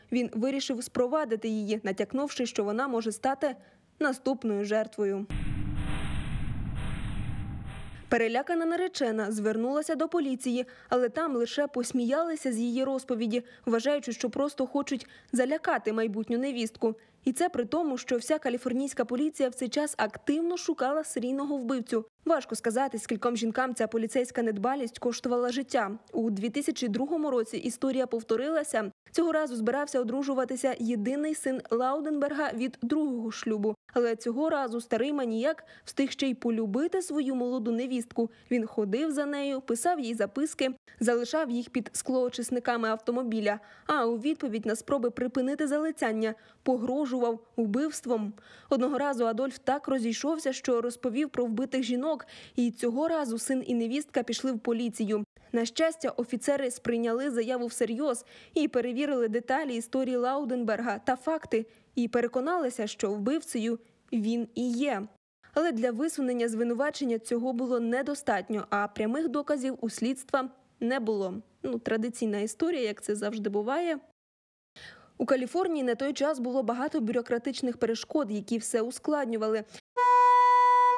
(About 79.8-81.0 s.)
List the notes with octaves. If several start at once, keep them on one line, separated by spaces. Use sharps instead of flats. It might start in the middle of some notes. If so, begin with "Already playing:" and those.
B4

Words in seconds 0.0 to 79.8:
Він вирішив спровадити її, натякнувши, що вона може стати наступною жертвою. Перелякана наречена звернулася до поліції, але там лише посміялися з її розповіді, вважаючи, що просто хочуть залякати майбутню невістку. І це при тому, що вся каліфорнійська поліція в цей час активно шукала серійного вбивцю. Важко сказати, скільком жінкам ця поліцейська недбалість коштувала життя. У 2002 році історія повторилася. Цього разу збирався одружуватися єдиний син Лауденберга від другого шлюбу. Але цього разу старий маніяк встиг ще й полюбити свою молоду невістку. Він ходив за нею, писав їй записки, залишав їх під склоочисниками автомобіля. А у відповідь на спроби припинити залицяння погрожував убивством. Одного разу Адольф так розійшовся, що розповів про вбитих жінок, і цього разу син і невістка пішли в поліцію. На щастя, офіцери сприйняли заяву всерйоз і перевірили деталі історії Лауденберга та факти, і переконалися, що вбивцею він і є. Але для висунення звинувачення цього було недостатньо, а прямих доказів у слідства не було. Ну, традиційна історія, як це завжди буває. У Каліфорнії на той час було багато бюрократичних перешкод, які все ускладнювали.